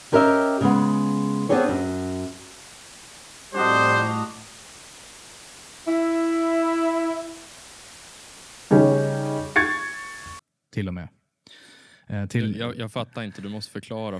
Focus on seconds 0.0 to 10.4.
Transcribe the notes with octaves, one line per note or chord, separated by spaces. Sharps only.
C#4 G4 A#4 C#5 D#5 E5
C#3 G#3 B3
B3 C4 D4 G4 G#4 C#5
F#2
F2 A2 G3 D4 F#4 C5 D#5 A#5
E4 E5
C#3 G3 C#4 D#4
C#6 G#6 A6 C#7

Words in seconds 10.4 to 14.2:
till och med. Eh, till, jag, jag, fattar inte, du måste förklara